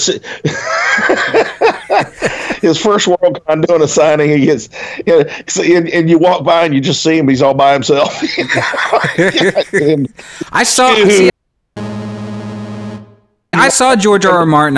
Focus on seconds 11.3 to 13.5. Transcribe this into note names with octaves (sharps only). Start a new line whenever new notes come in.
A2 G#3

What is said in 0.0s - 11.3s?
sit his first worldcon doing a signing he gets you know, and, and you walk by and you just see him he's all by himself I saw see